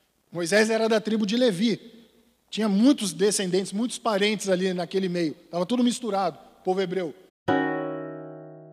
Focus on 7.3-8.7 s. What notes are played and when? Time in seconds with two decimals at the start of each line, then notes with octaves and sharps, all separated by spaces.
7.48 D#3 C#4 E4 F#4